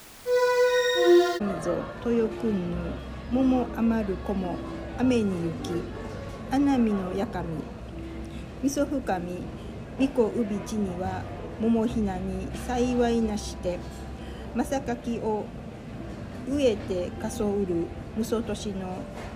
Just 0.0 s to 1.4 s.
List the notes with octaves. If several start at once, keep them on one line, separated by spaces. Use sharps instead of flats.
B4
A#6
F4